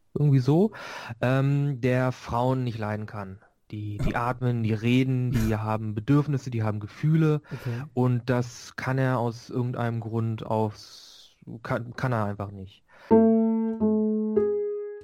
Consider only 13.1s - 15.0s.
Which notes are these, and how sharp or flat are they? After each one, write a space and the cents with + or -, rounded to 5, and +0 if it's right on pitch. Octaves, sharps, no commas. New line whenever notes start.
A3 +35
A3 -35
G#4 -10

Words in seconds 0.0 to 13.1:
irgendwie so, ähm, der Frauen nicht leiden kann. Die, die atmen, die reden, die haben Bedürfnisse, die haben Gefühle okay. und das kann er aus irgendeinem Grund aus kann, kann er einfach nicht.